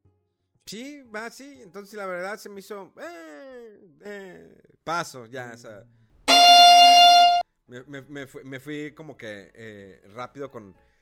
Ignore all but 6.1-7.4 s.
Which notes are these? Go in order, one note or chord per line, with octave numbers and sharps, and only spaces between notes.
F5